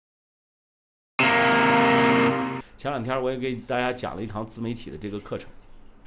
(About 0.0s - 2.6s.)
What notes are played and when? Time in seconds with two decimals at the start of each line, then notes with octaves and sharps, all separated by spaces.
1.20 C3 A#3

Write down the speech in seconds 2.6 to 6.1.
前两天我也给大家讲了一堂自媒体的这个课程，